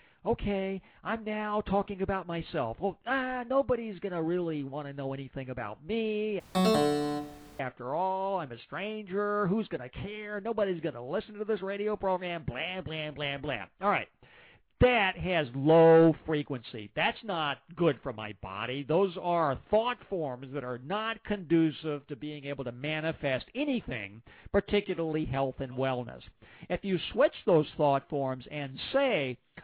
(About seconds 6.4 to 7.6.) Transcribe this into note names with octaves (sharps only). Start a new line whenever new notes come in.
F#3
A3
D3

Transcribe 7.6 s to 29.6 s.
After all, I'm a stranger. Who's going to care? Nobody's going to listen to this radio program. Blah, blah, blah, blah. All right. That has low frequency. That's not good for my body. Those are thought forms that are not conducive to being able to manifest anything, particularly health and wellness. If you switch those thought forms and say,